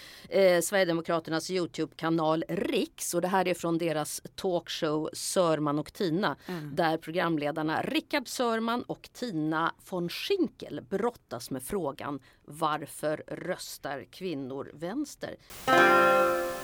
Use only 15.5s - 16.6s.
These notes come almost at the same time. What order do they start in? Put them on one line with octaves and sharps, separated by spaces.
C4 F4 G3